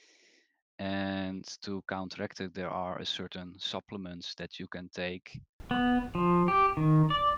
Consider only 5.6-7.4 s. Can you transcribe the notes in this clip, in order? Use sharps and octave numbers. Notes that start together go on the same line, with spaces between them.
B3
F3
G4
D#3
D5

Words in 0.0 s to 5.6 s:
And to counteract it, there are a certain supplements that you can take